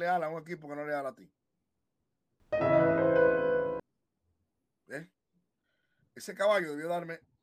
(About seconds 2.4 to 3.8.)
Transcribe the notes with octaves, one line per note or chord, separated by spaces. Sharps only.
D#5
C#3 E3 E5
B4
C5
B4